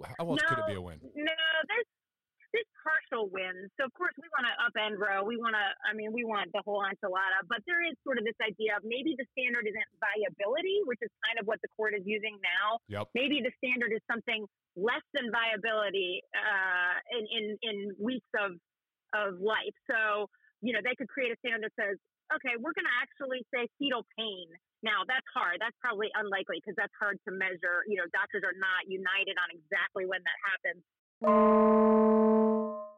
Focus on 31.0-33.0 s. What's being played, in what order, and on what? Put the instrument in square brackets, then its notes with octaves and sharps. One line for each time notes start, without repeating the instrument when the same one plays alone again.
[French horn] A3 [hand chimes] D#5 C6